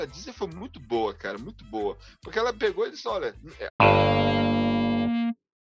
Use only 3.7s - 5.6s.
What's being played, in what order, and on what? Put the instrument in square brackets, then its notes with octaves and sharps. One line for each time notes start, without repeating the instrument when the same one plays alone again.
[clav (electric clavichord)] G1 G2 [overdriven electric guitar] A#3 F5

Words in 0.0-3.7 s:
A Disney foi muito boa, cara, muito boa. Porque ela pegou e disse: olha,